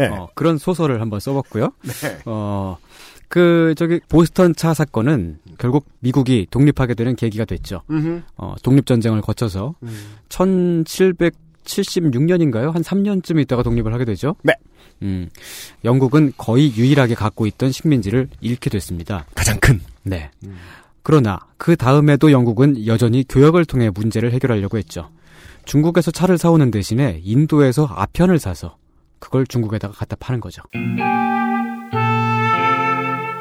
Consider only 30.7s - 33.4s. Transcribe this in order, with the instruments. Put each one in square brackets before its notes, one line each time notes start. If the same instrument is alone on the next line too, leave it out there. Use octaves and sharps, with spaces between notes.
[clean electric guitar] B1 A#2
[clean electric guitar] A#3 A#4 G#5 [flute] G4
[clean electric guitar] A#2 G4 [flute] A4
[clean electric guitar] C3 F3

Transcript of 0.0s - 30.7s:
어, 그런 소설을 한번 써봤고요. 네. 어, 그 저기 보스턴 차 사건은 결국 미국이 독립하게 되는 계기가 됐죠. 음흠. 어, 독립 전쟁을 거쳐서 음. 1776년인가요? 한 3년쯤 있다가 독립을 하게 되죠. 네. 음, 영국은 거의 유일하게 갖고 있던 식민지를 잃게 됐습니다. 가장 큰. 네. 그러나 그 다음에도 영국은 여전히 교역을 통해 문제를 해결하려고 했죠. 중국에서 차를 사오는 대신에 인도에서 아편을 사서 그걸 중국에다가 갖다 파는 거죠.